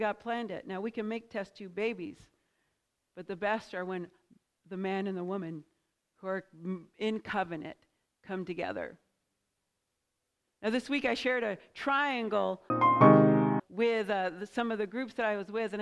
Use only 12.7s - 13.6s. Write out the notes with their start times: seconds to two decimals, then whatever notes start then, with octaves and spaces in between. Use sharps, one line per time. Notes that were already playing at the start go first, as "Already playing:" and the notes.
Already playing: A#2 C4 D#4 D#6
12.81 C6
13.00 C3 D#3 G#3 C#6